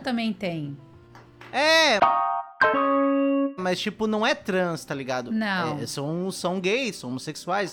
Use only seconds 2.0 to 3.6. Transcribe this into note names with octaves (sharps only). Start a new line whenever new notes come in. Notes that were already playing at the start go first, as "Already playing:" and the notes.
F5 G5 A#5 C#6 D#6
A4 D#5 A5 C6 G6
C#4 C#5 C#6 D#6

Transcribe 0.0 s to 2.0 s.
também tem. É,